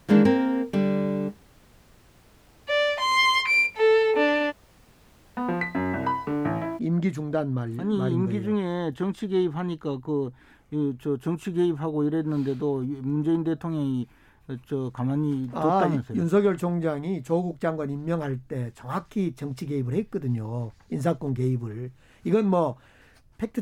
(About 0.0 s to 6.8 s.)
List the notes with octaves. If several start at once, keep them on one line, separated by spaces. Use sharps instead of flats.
D#3 E3 G#3 A#3 D4
A#3 C4 A#4
D3 G3
D5
C6
D7
A4
D4
B3
F3
B6
F#2
C2
B5
D3
A1
E4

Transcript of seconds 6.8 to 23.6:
임기 중단 말 아니 임기 거예요. 중에 정치 개입하니까 그저 정치 개입하고 이랬는데도 문재인 대통령이 저 가만히 아, 뒀다면서요. 아, 윤석열 총장이 조국 장관 임명할 때 정확히 정치 개입을 했거든요. 인사권 개입을. 이건 뭐 팩트